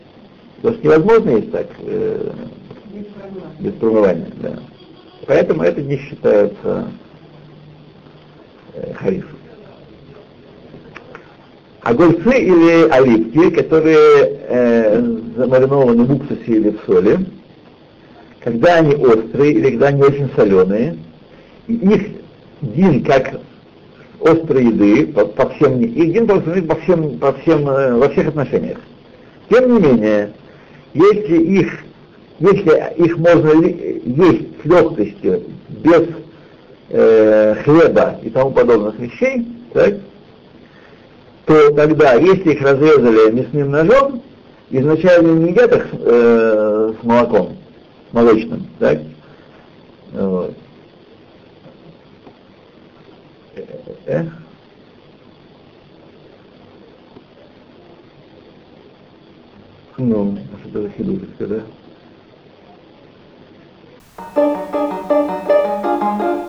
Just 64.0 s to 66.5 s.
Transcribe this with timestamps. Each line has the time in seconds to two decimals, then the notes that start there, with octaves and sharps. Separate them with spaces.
64.18 F#3
64.36 D4 G#4 D5
64.55 F#3
64.73 D4 G#4 D5
64.91 F#3
65.10 D4 G#4 D5
65.28 F#3
65.46 D4
65.48 G#4 D5
65.65 G#3
65.83 D4 F4 G#4
66.01 G#3
66.19 D4 F4 G#4